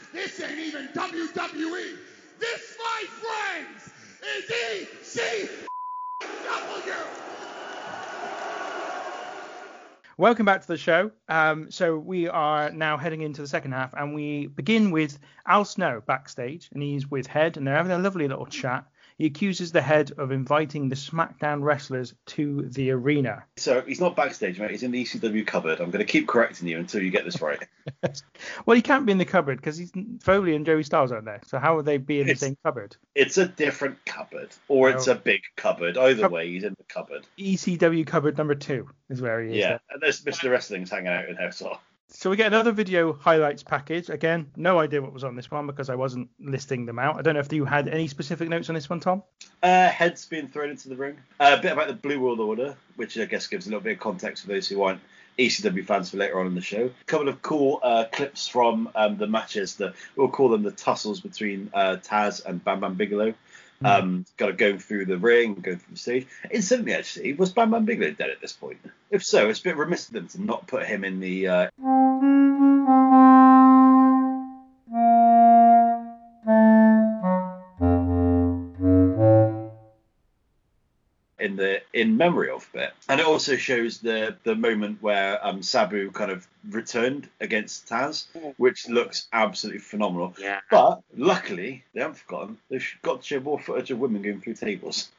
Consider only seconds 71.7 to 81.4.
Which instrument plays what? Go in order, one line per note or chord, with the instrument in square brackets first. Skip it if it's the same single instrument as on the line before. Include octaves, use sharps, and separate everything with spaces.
[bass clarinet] C4
C#4
C#4
C4
C4
A#3
A3
F#3
F2
F2
F#2
A2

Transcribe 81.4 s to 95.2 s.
in the in memory of bit. And it also shows the the moment where um, Sabu kind of returned against Taz, which looks absolutely phenomenal. Yeah. But luckily, they haven't forgotten. They've got to show more footage of women going through tables.